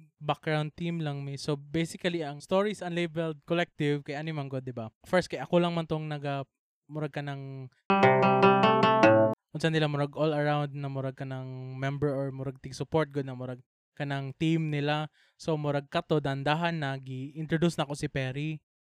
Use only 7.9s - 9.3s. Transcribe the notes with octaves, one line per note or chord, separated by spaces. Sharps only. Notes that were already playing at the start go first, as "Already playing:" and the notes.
Already playing: G3
C3
G3
G3
A3
A3
A2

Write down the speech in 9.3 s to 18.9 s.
unsa nila murag all around na murag ka ng member or murag tig support god na murag kanang team nila. So murag kato dandahan na gi-introduce na ko si Perry.